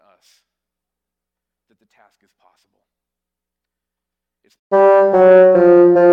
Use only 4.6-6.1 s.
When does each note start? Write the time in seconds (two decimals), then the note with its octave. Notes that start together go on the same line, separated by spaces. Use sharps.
4.72 G3
5.13 F#3
5.55 F3
5.96 F3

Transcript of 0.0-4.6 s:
us that the task is possible. It's